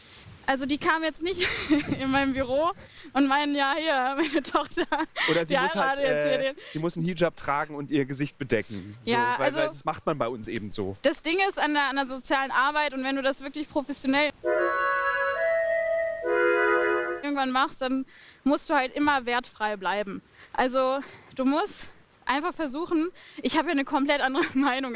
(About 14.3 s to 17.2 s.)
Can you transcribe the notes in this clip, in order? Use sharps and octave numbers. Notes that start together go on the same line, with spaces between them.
F4 G#4 B4 D#5
B4 C#5 C#6 E6
D#5 E5
F4 G#4 B4 D#5